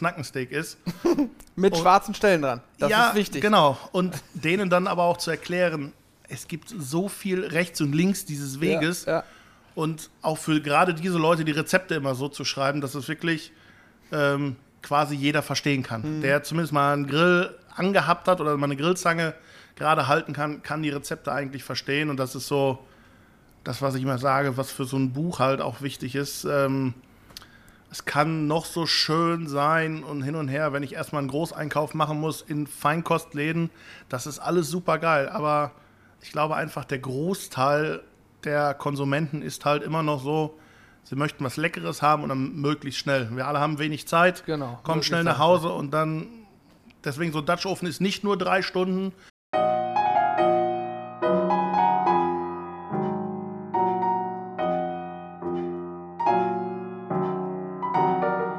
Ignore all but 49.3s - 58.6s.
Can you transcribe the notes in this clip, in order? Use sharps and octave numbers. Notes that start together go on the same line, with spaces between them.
A#2 F3 D#5 F#5
G#5
F#5
F5 G#5
A#2 F3 D#5 F#5
F#2 F3 B4 D#5
G#5 B5
G#5
F#5 A#5
F2 F3 G#5 B5
G#2 D#3 F#3
A#2 F#3 F#5 A#5
F#5 A#5
F2 F3 D#5 F#5
F2 F3
A#5
A#2 F#3 F5 G#5
F#2 D#3 F#3
B5
F2 D#3 F#3 F#5 A#5
A#4 D5
A#4